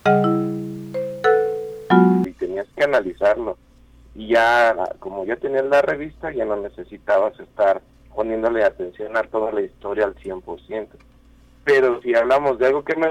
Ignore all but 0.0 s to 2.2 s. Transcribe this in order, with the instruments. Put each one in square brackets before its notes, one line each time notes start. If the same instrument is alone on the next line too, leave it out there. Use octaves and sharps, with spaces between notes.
[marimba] C#3 G3 G#4 D#5 F#5 F6
E4
C5
A4 B4 F#5 E6 F#6
F#3 G#3 B3 F4 F#4